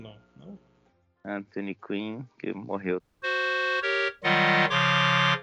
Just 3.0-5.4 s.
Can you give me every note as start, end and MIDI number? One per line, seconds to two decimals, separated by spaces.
3.23 3.79 66
3.23 3.79 72
3.82 4.08 67
3.82 4.08 70
3.82 4.08 73
4.24 4.65 51
4.24 4.65 54
4.24 4.65 55
4.24 4.65 65
4.24 4.65 75
4.24 4.65 78
4.70 5.33 49
4.70 5.33 53
4.70 5.33 73
4.70 5.33 84
4.70 5.33 86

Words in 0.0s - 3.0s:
não? Não, Anthony Quinn, que morreu